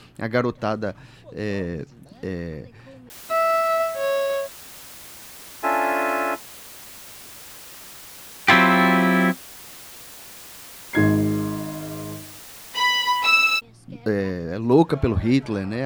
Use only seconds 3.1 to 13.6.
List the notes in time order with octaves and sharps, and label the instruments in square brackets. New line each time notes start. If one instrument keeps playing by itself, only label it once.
[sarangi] E5
C#5
[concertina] C#4 D4 F4 A4 E5 G#5
[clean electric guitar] F#3 C4 E4 F4 G4
[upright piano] G#1 G#2 G#6 C7
[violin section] B5
E6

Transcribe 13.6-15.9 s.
é, louca pelo Hitler, né?